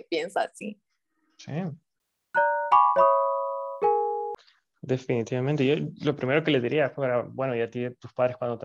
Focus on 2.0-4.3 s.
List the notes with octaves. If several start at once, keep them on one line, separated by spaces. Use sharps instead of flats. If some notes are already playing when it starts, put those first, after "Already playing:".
D5 A#5 F#6
F#5 G#5 B5 C#6 D6
C#5 E5 B5 C#6 D#6
G#4 A#4 G#5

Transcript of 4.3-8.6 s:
Definitivamente. Yo lo primero que le diría fuera, bueno, ¿y a ti tus padres cuando te